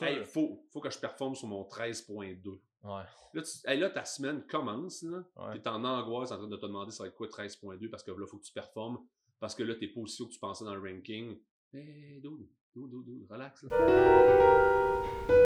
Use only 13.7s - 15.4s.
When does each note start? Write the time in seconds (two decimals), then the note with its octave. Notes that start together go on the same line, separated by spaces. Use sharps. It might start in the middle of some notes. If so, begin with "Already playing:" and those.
Already playing: A#4 B4 D5
13.79 E4
13.88 F#4
13.97 G4
14.06 A#4
14.15 B4
14.28 G4
14.40 A#4
15.29 B4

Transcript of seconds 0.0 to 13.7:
hey, faut, faut que je performe sur mon 13.2. Ouais. Là, tu, hey, là, ta semaine commence, là. Ouais. T'es en angoisse en train de te demander ça va être quoi 13.2 parce que là, faut que tu performes. Parce que là, t'es pas aussi haut que tu pensais dans le ranking. Hey, dude, relax, là.